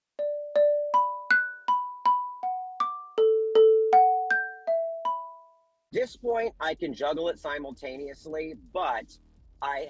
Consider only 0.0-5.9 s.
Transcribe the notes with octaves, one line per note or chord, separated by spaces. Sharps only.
D5
D5
B5
F#6
B5
B5
F#5
D6
A4
A4
F#5
G6
E5
B5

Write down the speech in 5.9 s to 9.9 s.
this point i can juggle it simultaneously but i